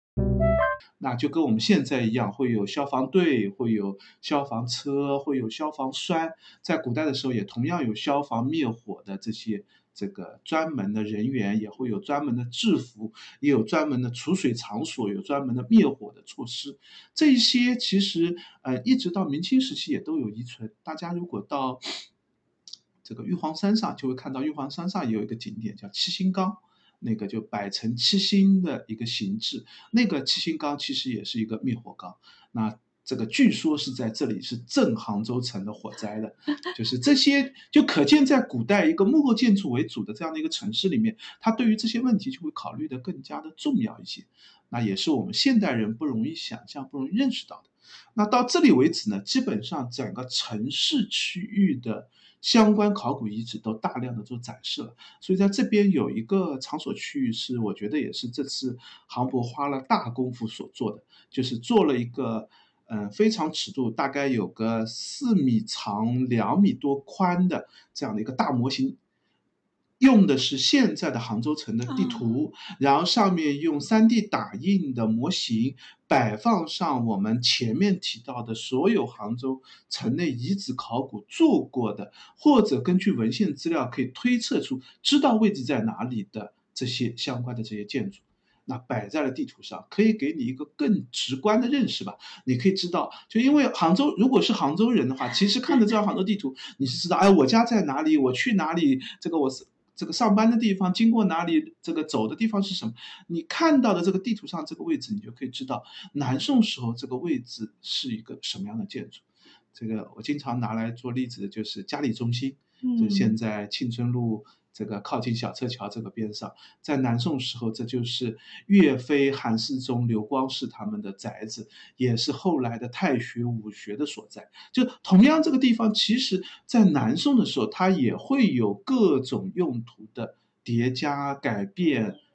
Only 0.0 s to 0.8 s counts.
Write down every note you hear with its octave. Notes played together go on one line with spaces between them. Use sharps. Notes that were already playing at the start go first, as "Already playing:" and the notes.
C2 B2 G3
E5
D5 C6 G6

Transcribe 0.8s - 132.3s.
那就跟我们现在一样，会有消防队，会有消防车，会有消防栓。在古代的时候，也同样有消防灭火的这些这个专门的人员，也会有专门的制服，也有专门的储水场所，有专门的灭火的措施。这些其实呃，一直到明清时期也都有遗存。大家如果到这个玉皇山上就会看到，玉皇山上也有一个景点叫七星缸，那个就摆成七星的一个形制。那个七星缸其实也是一个灭火缸。那这个据说是在这里是镇杭州城的火灾的，就是这些就可见在古代一个木构建筑为主的这样的一个城市里面，它对于这些问题就会考虑的更加的重要一些。那也是我们现代人不容易想象、不容易认识到的。那到这里为止呢，基本上整个城市区域的。相关考古遗址都大量的做展示了，所以在这边有一个场所区域是我觉得也是这次杭博花了大功夫所做的，就是做了一个嗯非常尺度大概有个四米长两米多宽的这样的一个大模型。用的是现在的杭州城的地图，然后上面用 3D 打印的模型 摆放上我们前面提到的所有杭州城内遗址考古做过的，或者根据文献资料可以推测出知道位置在哪里的这些相关的这些建筑，那摆在了地图上，可以给你一个更直观的认识吧。你可以知道，就因为杭州如果是杭州人的话，其实看着这张杭州地图，你是知道，哎，我家在哪里，我去哪里，这个我是。这个上班的地方，经过哪里？这个走的地方是什么？你看到的这个地图上这个位置，你就可以知道南宋时候这个位置是一个什么样的建筑。这个我经常拿来做例子的就是嘉里中心，就现在庆春路。这个靠近小车桥这个边上，在南宋时候，这就是岳飞、韩世忠、刘光世他们的宅子，也是后来的太学、武学的所在。就同样这个地方，其实在南宋的时候，它也会有各种用途的叠加、改变、